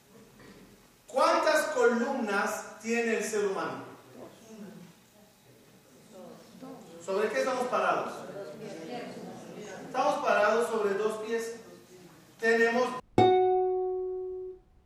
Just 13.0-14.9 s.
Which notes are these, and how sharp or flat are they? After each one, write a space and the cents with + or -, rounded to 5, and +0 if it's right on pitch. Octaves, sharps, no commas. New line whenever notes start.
F#4 +5 F#5 -5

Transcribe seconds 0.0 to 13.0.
¿Cuántas columnas tiene el ser humano? ¿Sobre qué estamos parados? Estamos parados sobre dos pies. Tenemos